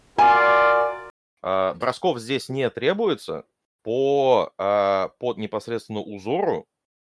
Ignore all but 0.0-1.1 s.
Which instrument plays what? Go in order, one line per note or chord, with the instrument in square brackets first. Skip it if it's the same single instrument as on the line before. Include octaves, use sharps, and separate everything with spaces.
[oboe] F4 [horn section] F#4 A#4 D5 [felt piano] G#5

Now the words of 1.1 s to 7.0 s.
А, бросков здесь не требуется. По, а, по непосредственно узору